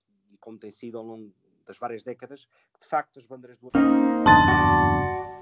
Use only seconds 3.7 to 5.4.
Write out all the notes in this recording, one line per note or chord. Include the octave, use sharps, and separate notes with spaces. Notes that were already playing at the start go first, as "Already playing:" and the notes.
A#3 C4 C#4 D#4
F#1 E2 G2 A5 C6 A6
F#4 D5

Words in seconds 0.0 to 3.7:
e, como tem sido ao longo das várias décadas, que de facto as bandeiras do